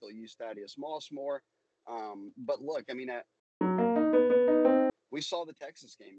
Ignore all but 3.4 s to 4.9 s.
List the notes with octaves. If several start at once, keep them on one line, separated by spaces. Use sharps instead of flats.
F#3
A#3
D#4
B3
B3
D#4
C4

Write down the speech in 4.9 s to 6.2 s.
we saw the Texas game.